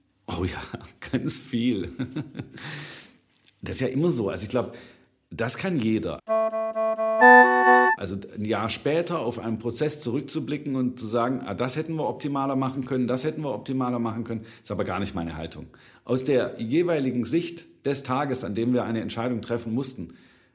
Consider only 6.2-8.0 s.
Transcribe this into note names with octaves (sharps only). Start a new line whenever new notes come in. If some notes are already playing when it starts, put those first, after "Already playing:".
A3
A3
A3
A3
B3 A5
F#4
B3